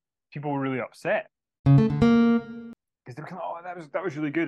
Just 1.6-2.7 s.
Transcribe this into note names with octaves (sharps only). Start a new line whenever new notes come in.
C#3
A3
D3
A#3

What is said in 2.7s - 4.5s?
because they were kind of, oh, that was that was really good.